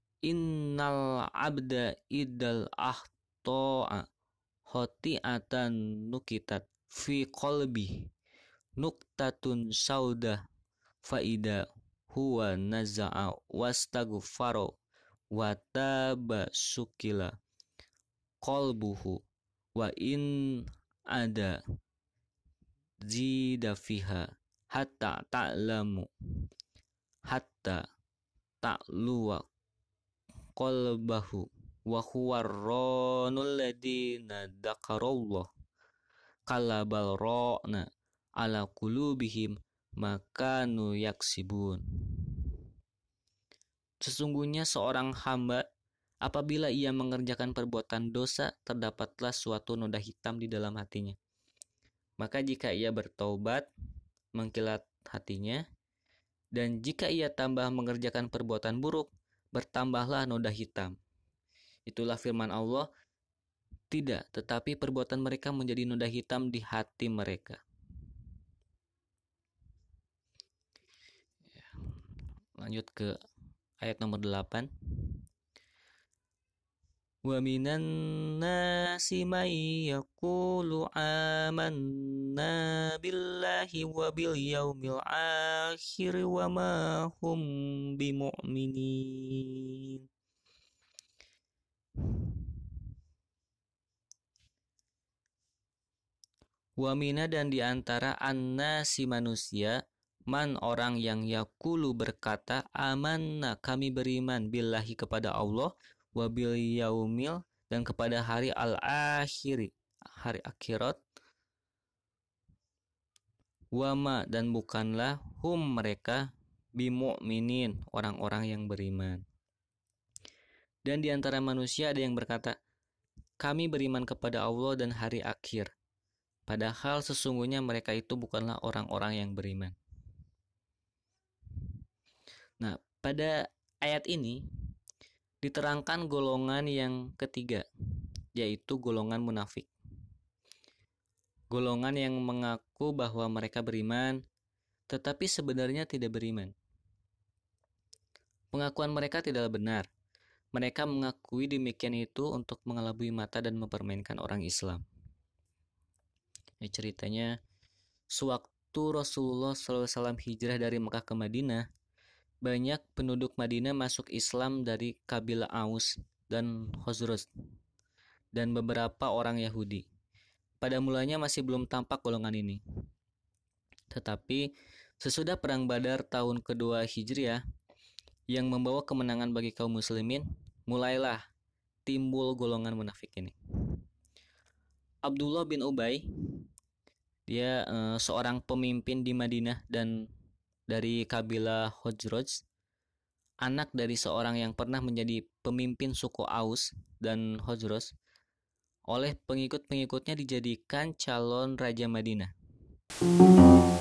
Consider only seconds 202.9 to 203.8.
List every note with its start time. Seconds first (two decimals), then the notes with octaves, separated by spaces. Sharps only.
203.01 F3
203.20 F#3
203.37 F2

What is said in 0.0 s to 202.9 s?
Innal abda idal ahto'a hoti'atan nukitat fi qalbi nuktatun saudah faida huwa naza'a wastaghfaro wa taba sukila qalbuhu wa in ada zida fiha hatta ta'lamu hatta ta'luwa qalbahu wa huwa ranul ladina dakarallah kalabal ro'na ala kulubihim maka yaksibun. Sesungguhnya seorang hamba apabila ia mengerjakan perbuatan dosa terdapatlah suatu noda hitam di dalam hatinya. Maka jika ia bertobat, mengkilat hatinya, dan jika ia tambah mengerjakan perbuatan buruk, bertambahlah noda hitam. Itulah firman Allah, tidak, tetapi perbuatan mereka menjadi noda hitam di hati mereka. Lanjut ke ayat nomor 8. ومن الناس من يقول آمنا بالله وباليوم الآخر وما هم بمؤمنين Wamina dan diantara anna si manusia man orang yang yakulu berkata amanna kami beriman billahi kepada Allah wabil yaumil dan kepada hari al akhiri hari akhirat. Wama dan bukanlah hum mereka bimu'minin orang-orang yang beriman. Dan di antara manusia ada yang berkata kami beriman kepada Allah dan hari akhir. Padahal sesungguhnya mereka itu bukanlah orang-orang yang beriman. Nah pada ayat ini diterangkan golongan yang ketiga, yaitu golongan munafik. Golongan yang mengaku bahwa mereka beriman, tetapi sebenarnya tidak beriman. Pengakuan mereka tidak benar. Mereka mengakui demikian itu untuk mengelabui mata dan mempermainkan orang Islam. Ya, ceritanya, sewaktu Rasulullah SAW hijrah dari Mekah ke Madinah, banyak penduduk Madinah masuk Islam dari kabilah Aus dan Khosrus dan beberapa orang Yahudi. Pada mulanya masih belum tampak golongan ini. Tetapi sesudah perang Badar tahun kedua Hijriah yang membawa kemenangan bagi kaum muslimin, mulailah timbul golongan munafik ini. Abdullah bin Ubay dia uh, seorang pemimpin di Madinah dan dari kabilah Hojroj, anak dari seorang yang pernah menjadi pemimpin suku Aus dan Hojroj, oleh pengikut-pengikutnya dijadikan calon Raja Madinah.